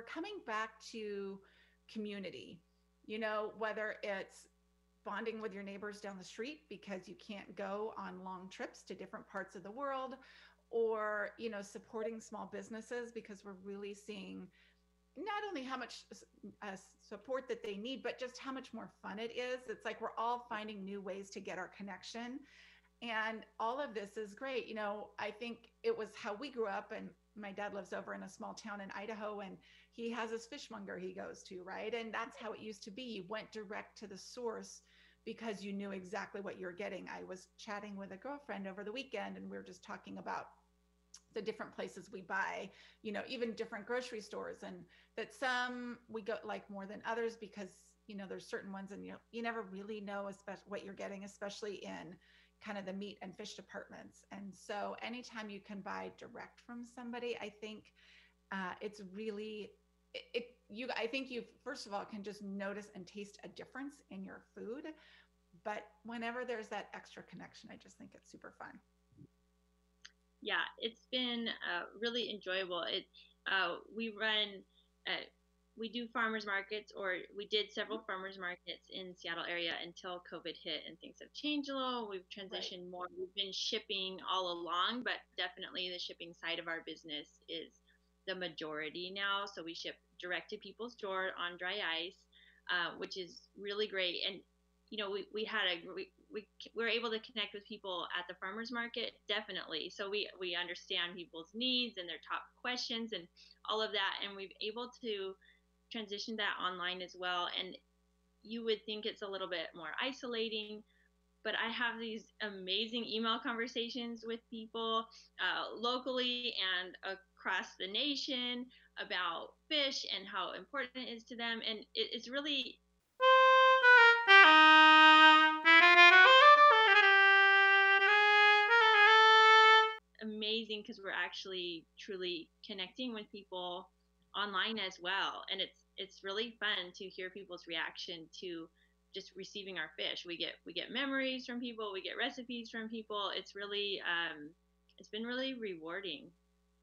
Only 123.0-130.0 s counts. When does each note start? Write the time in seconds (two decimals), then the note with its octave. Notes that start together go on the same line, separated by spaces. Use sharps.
123.22 C5
123.83 B4
123.98 A#4
124.28 G4
124.44 D#4
125.66 E4
125.81 F4
125.96 F4
126.11 F#4
126.26 C5
126.42 D5
126.57 D5
126.72 A4
126.87 G4
126.95 G#4
127.02 G4
128.00 G4
128.08 G#4
128.69 A#4
128.81 A4
128.95 G#4
129.07 A4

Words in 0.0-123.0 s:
coming back to community you know whether it's bonding with your neighbors down the street because you can't go on long trips to different parts of the world or you know supporting small businesses because we're really seeing not only how much uh, support that they need but just how much more fun it is. It's like we're all finding new ways to get our connection. And all of this is great. You know i think it was how we grew up and my dad lives over in a small town in idaho and he has his fishmonger he goes to right? And that's how it used to be. You went direct to the source because you knew exactly what you're getting. I was chatting with a girlfriend over the weekend and we were just talking about the different places we buy, you know, even different grocery stores and that some we go like more than others because, you know, there's certain ones and you you never really know especially what you're getting, especially in kind of the meat and fish departments. And so anytime you can buy direct from somebody, I think uh, it's really it, it you i think you first of all can just notice and taste a difference in your food but whenever there's that extra connection i just think it's super fun yeah it's been uh, really enjoyable it uh, we run uh, we do farmers markets or we did several farmers markets in seattle area until covid hit and things have changed a little we've transitioned right. more we've been shipping all along but definitely the shipping side of our business is the majority now. So we ship direct to people's door on dry ice, uh, which is really great. And you know, we, we had a we, we were able to connect with people at the farmers market definitely. So we we understand people's needs and their top questions and all of that, and we've able to transition that online as well. And you would think it's a little bit more isolating but I have these amazing email conversations with people uh, locally and across the nation about fish and how important it is to them. And it, it's really